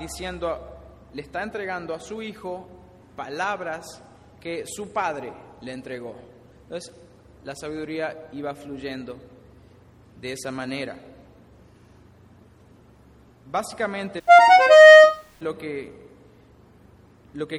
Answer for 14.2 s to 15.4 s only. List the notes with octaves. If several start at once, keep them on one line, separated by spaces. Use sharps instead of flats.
F5
A#5
F#5
C5
D#5